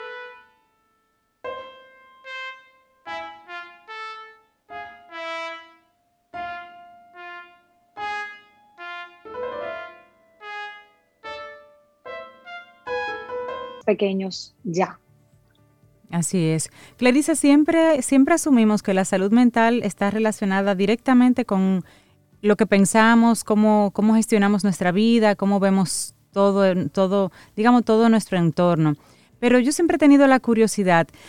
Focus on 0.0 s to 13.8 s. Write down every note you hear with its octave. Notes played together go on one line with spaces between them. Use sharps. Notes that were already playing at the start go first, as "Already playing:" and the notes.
Already playing: A4 B4
C5
C5
E4 G#5
F4
A4
G#4 F5
E4
F4 F5
F4
G#4 G#5
F4
A4
B4
C5
D5
F4 E5
G#4
A4 D5
C5 E5
F5
B4 G#5
A4
B4
C5